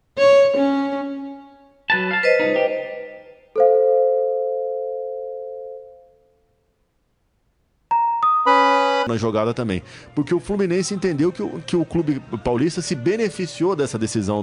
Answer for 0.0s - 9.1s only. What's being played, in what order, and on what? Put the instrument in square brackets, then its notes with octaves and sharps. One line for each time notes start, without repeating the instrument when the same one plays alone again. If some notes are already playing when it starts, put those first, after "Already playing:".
[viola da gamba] C#5
C#4
[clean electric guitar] F#3 B4 A5
F5 A5
[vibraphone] B4 C5 D#5
[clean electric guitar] C#2 D#4
G4
[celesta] A4 C5 F5
A#5
D#6
[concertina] C#4 B4 B5